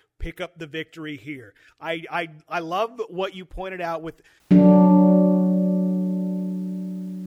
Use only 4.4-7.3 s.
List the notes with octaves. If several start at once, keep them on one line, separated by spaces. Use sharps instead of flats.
F#3 D4